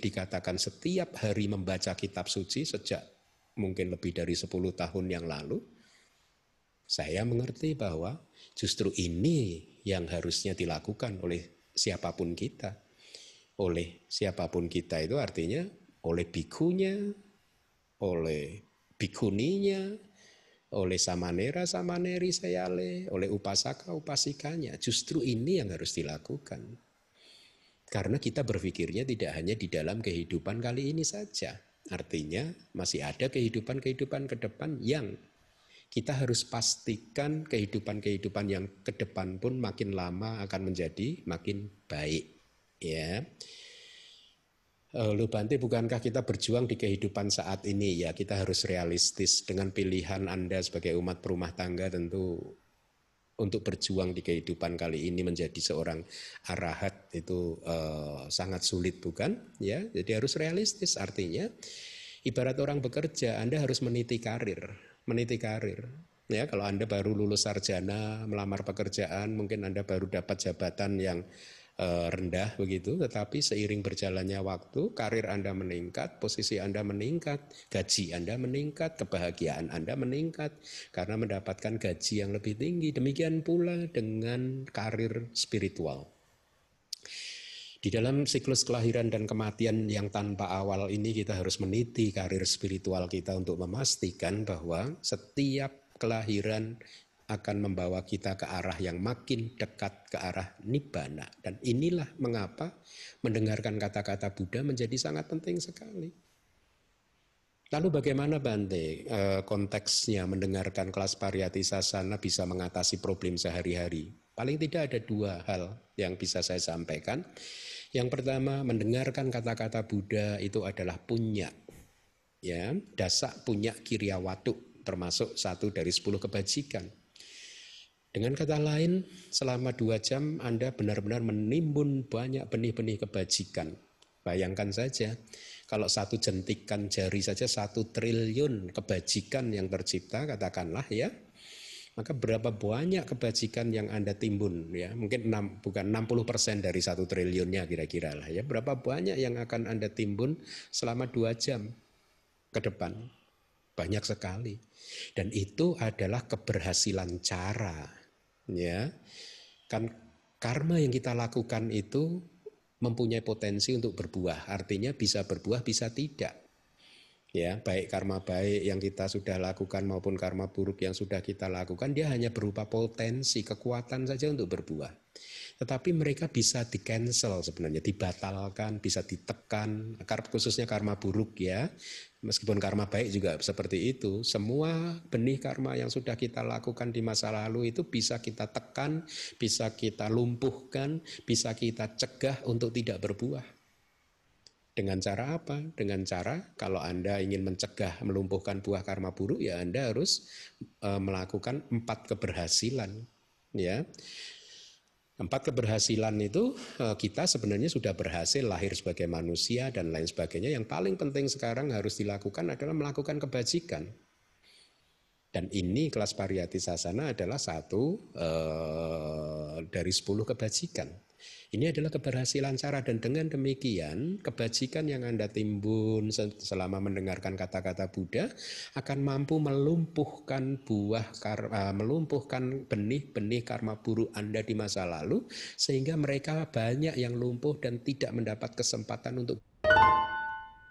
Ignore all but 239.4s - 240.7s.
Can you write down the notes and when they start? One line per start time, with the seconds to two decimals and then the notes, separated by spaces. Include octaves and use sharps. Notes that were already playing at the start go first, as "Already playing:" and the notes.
239.64 D#5
239.70 F#6
239.76 A5
239.82 C6
239.88 A5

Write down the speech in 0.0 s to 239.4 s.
dikatakan setiap hari membaca kitab suci sejak mungkin lebih dari 10 tahun yang lalu saya mengerti bahwa justru ini yang harusnya dilakukan oleh siapa pun kita. Oleh siapa pun kita itu artinya oleh bikunya oleh bikuninya, oleh samanera samaneri sayale, oleh upasaka upasikanya. Justru ini yang harus dilakukan. Karena kita berpikirnya tidak hanya di dalam kehidupan kali ini saja. Artinya masih ada kehidupan-kehidupan ke depan yang kita harus pastikan kehidupan-kehidupan yang ke depan pun makin lama akan menjadi makin baik. Ya. Eh, Lu Bante, bukankah kita berjuang di kehidupan saat ini? Ya, kita harus realistis dengan pilihan Anda sebagai umat perumah tangga tentu untuk berjuang di kehidupan kali ini menjadi seorang arahat itu uh, sangat sulit bukan? Ya, jadi harus realistis artinya ibarat orang bekerja, Anda harus meniti karir, meniti karir. Ya, kalau Anda baru lulus sarjana, melamar pekerjaan, mungkin Anda baru dapat jabatan yang Eh, rendah begitu, tetapi seiring berjalannya waktu, karir Anda meningkat, posisi Anda meningkat, gaji Anda meningkat, kebahagiaan Anda meningkat karena mendapatkan gaji yang lebih tinggi. Demikian pula dengan karir spiritual. Di dalam siklus kelahiran dan kematian yang tanpa awal ini kita harus meniti karir spiritual kita untuk memastikan bahwa setiap kelahiran akan membawa kita ke arah yang makin dekat ke arah nibbana. Dan inilah mengapa mendengarkan kata-kata Buddha menjadi sangat penting sekali. Lalu bagaimana Bante e, konteksnya mendengarkan kelas pariyati sasana bisa mengatasi problem sehari-hari? Paling tidak ada dua hal yang bisa saya sampaikan. Yang pertama, mendengarkan kata-kata Buddha itu adalah punya. Ya, dasak punya kiryawatu termasuk satu dari sepuluh kebajikan. Dengan kata lain, selama dua jam Anda benar-benar menimbun banyak benih-benih kebajikan. Bayangkan saja, kalau satu jentikan jari saja satu triliun kebajikan yang tercipta, katakanlah ya, maka berapa banyak kebajikan yang Anda timbun ya? Mungkin 6, bukan 60 persen dari satu triliunnya kira-kira lah ya? Berapa banyak yang akan Anda timbun selama dua jam ke depan? Banyak sekali dan itu adalah keberhasilan cara ya. Kan karma yang kita lakukan itu mempunyai potensi untuk berbuah. Artinya bisa berbuah bisa tidak ya baik karma baik yang kita sudah lakukan maupun karma buruk yang sudah kita lakukan dia hanya berupa potensi kekuatan saja untuk berbuah. Tetapi mereka bisa di cancel sebenarnya dibatalkan bisa ditekan. Khususnya karma buruk ya. Meskipun karma baik juga seperti itu, semua benih karma yang sudah kita lakukan di masa lalu itu bisa kita tekan, bisa kita lumpuhkan, bisa kita cegah untuk tidak berbuah. Dengan cara apa? Dengan cara kalau Anda ingin mencegah melumpuhkan buah karma buruk ya Anda harus e, melakukan empat keberhasilan ya. Empat keberhasilan itu eh, kita sebenarnya sudah berhasil lahir sebagai manusia dan lain sebagainya. Yang paling penting sekarang harus dilakukan adalah melakukan kebajikan. Dan ini kelas pariyati sasana adalah satu eh, dari sepuluh kebajikan. Ini adalah keberhasilan cara dan dengan demikian kebajikan yang Anda timbun selama mendengarkan kata-kata Buddha akan mampu melumpuhkan buah karma, melumpuhkan benih-benih karma buruk Anda di masa lalu sehingga mereka banyak yang lumpuh dan tidak mendapat kesempatan untuk